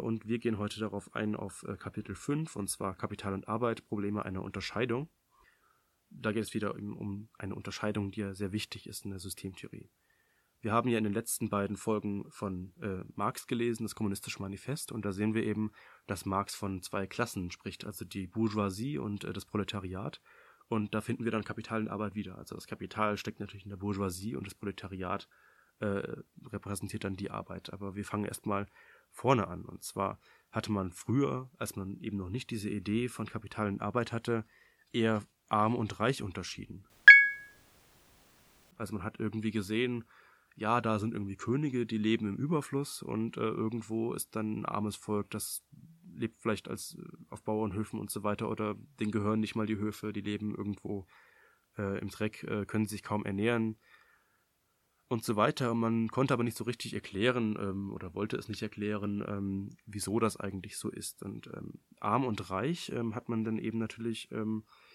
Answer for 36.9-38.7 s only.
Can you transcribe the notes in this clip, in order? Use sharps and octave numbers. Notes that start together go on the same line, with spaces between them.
G#6 C#7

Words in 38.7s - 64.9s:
Also man hat irgendwie gesehen, ja, da sind irgendwie Könige, die leben im Überfluss und äh, irgendwo ist dann ein armes Volk, das lebt vielleicht als äh, auf Bauernhöfen und so weiter oder denen gehören nicht mal die Höfe, die leben irgendwo äh, im Dreck, äh, können sich kaum ernähren und so weiter. Man konnte aber nicht so richtig erklären ähm, oder wollte es nicht erklären, ähm, wieso das eigentlich so ist. Und ähm, arm und reich ähm, hat man dann eben natürlich ähm,